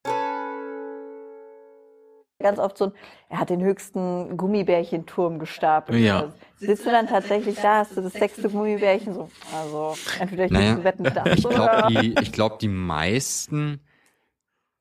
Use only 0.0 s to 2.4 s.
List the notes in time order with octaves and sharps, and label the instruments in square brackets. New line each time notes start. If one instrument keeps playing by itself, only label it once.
[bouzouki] C#4 A4 B4